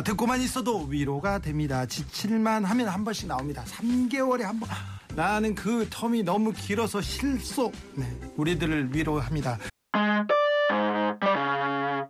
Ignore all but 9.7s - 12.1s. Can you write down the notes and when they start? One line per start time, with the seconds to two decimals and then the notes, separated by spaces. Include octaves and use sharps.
9.95 G#3
10.30 D5
10.70 G#2
11.22 G3 D5
11.36 C#3